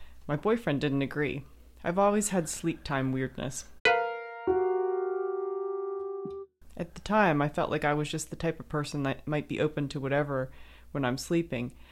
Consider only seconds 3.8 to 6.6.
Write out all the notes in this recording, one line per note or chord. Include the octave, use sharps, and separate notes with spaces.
A#4 B4 F5
F#4 G4